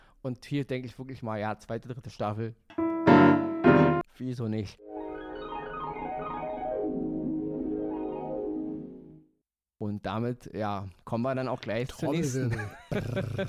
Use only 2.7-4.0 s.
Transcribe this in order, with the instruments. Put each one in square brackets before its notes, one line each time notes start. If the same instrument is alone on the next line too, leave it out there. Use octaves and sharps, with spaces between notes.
[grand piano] E4
[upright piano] G2 D3 F#3 A#3 [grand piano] E4
[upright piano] E2 C3 D#3 G3 [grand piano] F4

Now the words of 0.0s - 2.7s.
Und hier denke ich wirklich mal, ja, zweite, dritte Staffel,